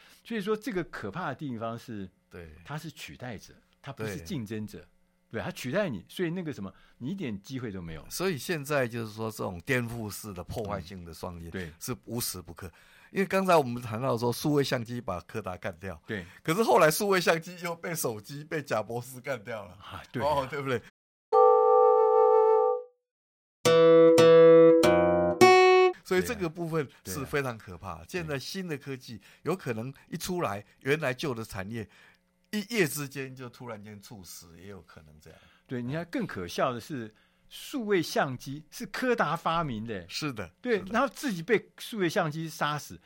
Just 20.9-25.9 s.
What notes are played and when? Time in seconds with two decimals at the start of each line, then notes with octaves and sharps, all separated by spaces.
21.33 A4 B4 G5 D6
23.65 E3
24.18 E3
24.83 F2
25.41 F#4